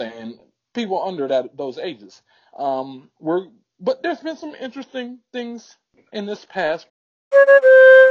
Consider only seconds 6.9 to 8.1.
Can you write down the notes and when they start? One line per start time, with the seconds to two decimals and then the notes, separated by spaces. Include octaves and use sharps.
7.33 C#5
7.47 C#5
7.63 C5